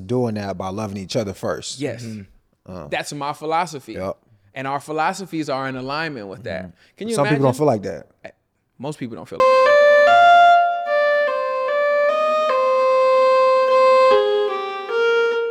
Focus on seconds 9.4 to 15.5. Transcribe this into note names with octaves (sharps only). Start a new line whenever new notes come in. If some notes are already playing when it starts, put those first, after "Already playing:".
Already playing: C5
D5
F5
D5
C5
D5
D#5
C5
C5
G#4
G4
A#4